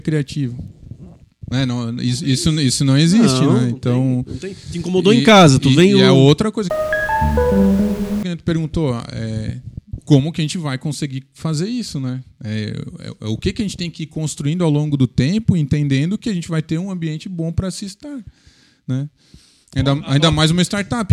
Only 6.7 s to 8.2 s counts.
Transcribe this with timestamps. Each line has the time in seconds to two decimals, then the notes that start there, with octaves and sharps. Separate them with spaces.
6.71 D#5
6.93 G#6
7.09 A5
7.21 D2
7.37 B4
7.52 G3
7.79 G#3